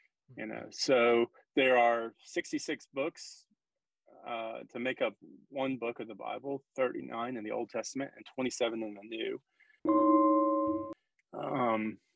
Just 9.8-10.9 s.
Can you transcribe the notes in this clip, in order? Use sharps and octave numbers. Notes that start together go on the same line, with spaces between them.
D#4 E4 C#5 C6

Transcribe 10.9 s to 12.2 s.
Um,